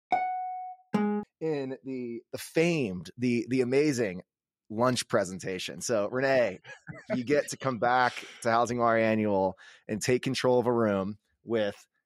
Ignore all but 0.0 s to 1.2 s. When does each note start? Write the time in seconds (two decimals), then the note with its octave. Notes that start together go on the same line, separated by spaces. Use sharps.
0.12 F#5
0.94 G#3